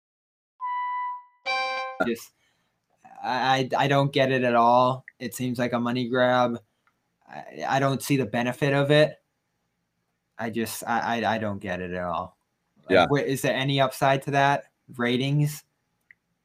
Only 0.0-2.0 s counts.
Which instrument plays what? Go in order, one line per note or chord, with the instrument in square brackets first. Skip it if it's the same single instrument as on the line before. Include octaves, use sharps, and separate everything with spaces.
[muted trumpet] B5
[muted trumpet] C5 [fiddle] G5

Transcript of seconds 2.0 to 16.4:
I just, I, I don't get it at all. It seems like a money grab. I, I don't see the benefit of it. I just I I, I don't get it at all. Like, Yeah. Is there any upside to that ratings?